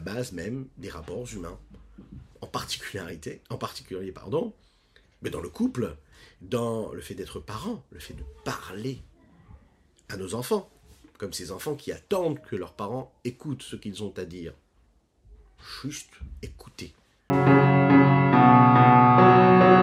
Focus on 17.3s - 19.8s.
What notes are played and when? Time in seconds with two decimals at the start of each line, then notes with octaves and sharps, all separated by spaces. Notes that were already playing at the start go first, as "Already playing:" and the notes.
Already playing: C#3 F#3
17.47 C#3
17.90 C#3
18.33 B2
18.75 B2
19.18 F#3
19.61 F#3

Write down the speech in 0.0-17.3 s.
base même des rapports humains. En particularité, en particulier, pardon, mais dans le couple, dans le fait d'être parent, le fait de parler à nos enfants, comme ces enfants qui attendent que leurs parents écoutent ce qu'ils ont à dire. Juste écouter